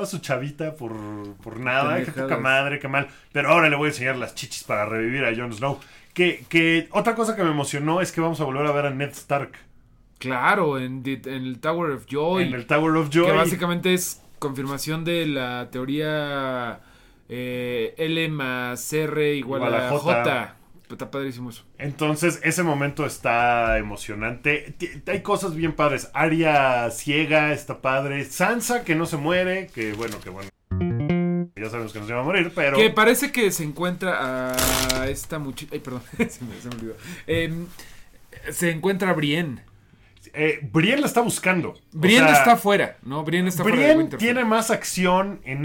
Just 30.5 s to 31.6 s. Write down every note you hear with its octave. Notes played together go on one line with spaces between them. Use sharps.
F#2
F3
A#2
D3
F3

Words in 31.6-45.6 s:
ya sabemos que no se va a morir, pero. Que parece que se encuentra a esta muchacha. Ay, perdón, se me, se me olvidó. Em, se encuentra a Brienne. Eh, Brienne la está buscando. O Brienne sea, está afuera, ¿no? Brienne está fuera de tiene más acción en